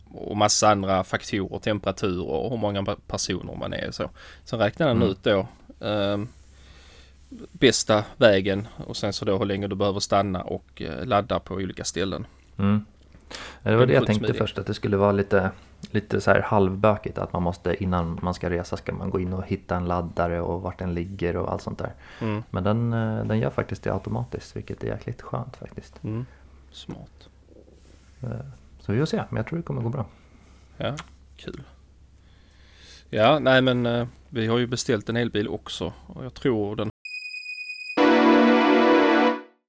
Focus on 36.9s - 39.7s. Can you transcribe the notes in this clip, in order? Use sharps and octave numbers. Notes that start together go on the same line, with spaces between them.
D#7
A#3 D4 E4 F#4 B4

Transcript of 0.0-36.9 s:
Och massa andra faktorer, temperatur och hur många personer man är och så. Sen räknar den mm. ut då um, bästa vägen och sen så då hur länge du behöver stanna och uh, ladda på olika ställen. Mm. Det var det jag tänkte först, att det skulle vara lite, lite så här halvbökigt. Att man måste, innan man ska resa, ska man gå in och hitta en laddare och vart den ligger och allt sånt där. Mm. Men den, eh, den gör faktiskt det automatiskt, vilket är jäkligt skönt faktiskt. Mm. Smart. Eh, så vi får se, men jag tror det kommer gå bra. Ja, kul. Ja, nej men eh, vi har ju beställt en elbil också och jag tror den